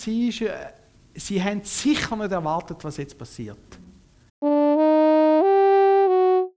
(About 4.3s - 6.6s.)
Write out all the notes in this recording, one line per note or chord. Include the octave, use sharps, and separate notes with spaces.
D4
D#4
G4
F#4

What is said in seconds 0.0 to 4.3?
war. Äh, sie haben sicher nicht erwartet, was jetzt passiert.